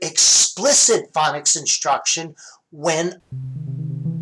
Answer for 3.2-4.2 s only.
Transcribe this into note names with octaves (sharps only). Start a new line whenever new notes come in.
C3
C3
D#3
C3
D#3
C3
E3